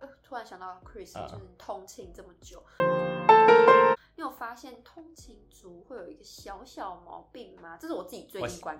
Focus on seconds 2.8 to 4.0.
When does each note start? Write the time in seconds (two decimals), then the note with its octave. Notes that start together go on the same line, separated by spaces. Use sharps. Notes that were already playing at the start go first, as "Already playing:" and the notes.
Already playing: D#2 D3 F3 C5
3.29 A4 A5
3.48 A#4 A#5
3.68 C5 C6